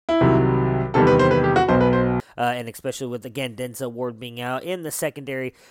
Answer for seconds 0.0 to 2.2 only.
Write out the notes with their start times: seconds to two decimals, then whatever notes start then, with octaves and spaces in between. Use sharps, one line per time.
0.09 E4
0.21 C2 C3 D#3 F#3
0.94 E2 C3 D#3 G3 A4
1.07 B4
1.19 C5
1.31 B4
1.44 G4
1.56 F#4
1.68 B1 B2 F#3 C5
1.81 B4
1.93 C5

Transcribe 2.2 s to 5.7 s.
uh, and especially with again Denzel Ward being out in the secondary,